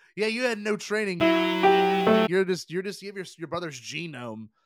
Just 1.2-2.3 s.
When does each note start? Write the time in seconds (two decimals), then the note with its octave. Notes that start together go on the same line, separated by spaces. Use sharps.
1.21 F#3 E4
1.63 G4
2.07 A3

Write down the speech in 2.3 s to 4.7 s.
You're just you're just you have your your brother's genome.